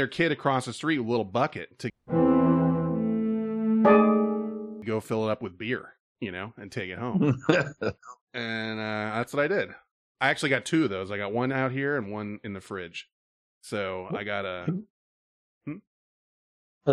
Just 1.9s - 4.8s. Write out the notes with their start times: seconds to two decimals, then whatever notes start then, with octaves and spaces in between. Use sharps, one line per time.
2.11 E2 E3 C4
2.90 A3
3.85 G#3 G#4 D5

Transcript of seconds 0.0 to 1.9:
their kid across the street with a little bucket to